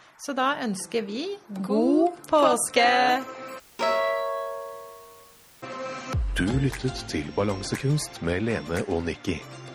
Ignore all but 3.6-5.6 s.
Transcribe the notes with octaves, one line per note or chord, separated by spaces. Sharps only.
A#4 C#5 E5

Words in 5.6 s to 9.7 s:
Du lyttet til Balansekunst med Lene og Nikki.